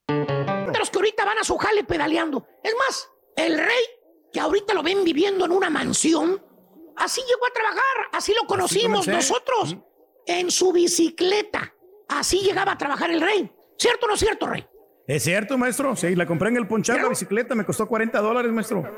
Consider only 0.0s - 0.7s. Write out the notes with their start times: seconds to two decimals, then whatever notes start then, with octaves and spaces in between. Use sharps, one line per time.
0.09 D3 D4
0.28 C#3 C#4
0.47 G3 G4